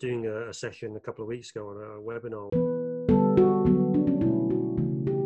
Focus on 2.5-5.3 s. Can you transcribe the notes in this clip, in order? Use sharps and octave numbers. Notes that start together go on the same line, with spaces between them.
E3 B3 B4
D3 G3 B3 A4
F#4
D3 F#3 B3
D4
C#4
B2 A3 E4
F#4
C#3 E3 A3
G4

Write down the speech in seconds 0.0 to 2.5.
doing a, a, session a couple of weeks ago on a webinar